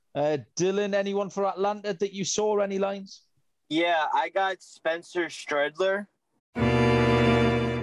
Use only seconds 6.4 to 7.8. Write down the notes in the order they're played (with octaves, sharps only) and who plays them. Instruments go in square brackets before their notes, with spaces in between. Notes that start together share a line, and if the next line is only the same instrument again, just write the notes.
[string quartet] D#2 B2 A#3 E4 D5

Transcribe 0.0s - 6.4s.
Uh, Dylan, anyone for Atlanta that you saw? Any lines? Yeah, I got Spencer Stridler